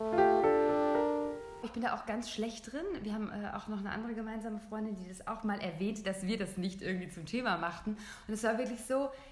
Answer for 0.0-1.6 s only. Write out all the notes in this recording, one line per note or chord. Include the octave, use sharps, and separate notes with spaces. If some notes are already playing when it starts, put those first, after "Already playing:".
Already playing: A3
F4
G4
D4 A4
A4
A#4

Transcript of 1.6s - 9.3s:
ich bin da auch ganz schlecht drin. Wir haben äh, auch noch eine andere gemeinsame Freundin, die das auch mal erwähnt, dass wir das nicht irgendwie zum Thema machten. Und es war wirklich so,